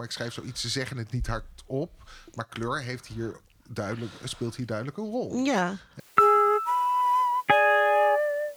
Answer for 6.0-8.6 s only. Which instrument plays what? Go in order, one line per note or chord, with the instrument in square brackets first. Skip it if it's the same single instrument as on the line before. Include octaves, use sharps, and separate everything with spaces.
[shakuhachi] G#4 [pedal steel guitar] E6
[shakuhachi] B5
[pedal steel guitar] G#4 G#5 [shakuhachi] D5